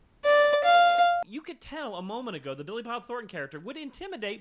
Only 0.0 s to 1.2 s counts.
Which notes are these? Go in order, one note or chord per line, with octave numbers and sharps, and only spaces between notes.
D5
F5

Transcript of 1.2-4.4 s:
you could tell a moment ago, the Billy Bob Thornton character, would intimidate